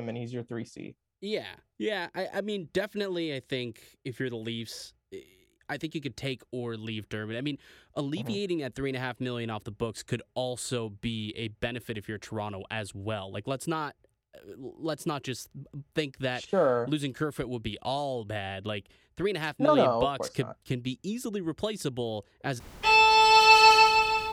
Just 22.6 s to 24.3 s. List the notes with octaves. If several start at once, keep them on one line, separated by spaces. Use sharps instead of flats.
A4 E7